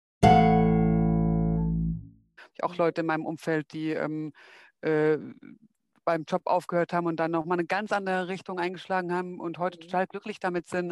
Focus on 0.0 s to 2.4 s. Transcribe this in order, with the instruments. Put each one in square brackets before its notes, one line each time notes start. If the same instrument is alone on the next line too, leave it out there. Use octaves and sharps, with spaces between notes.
[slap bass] A1 [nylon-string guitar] A2 F5 F#5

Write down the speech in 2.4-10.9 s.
ich auch Leute in meinem Umfeld, die ähm, äh, beim Job aufgehört haben und dann nochmal eine ganz andere Richtung eingeschlagen haben und heute mhm. total glücklich damit sind.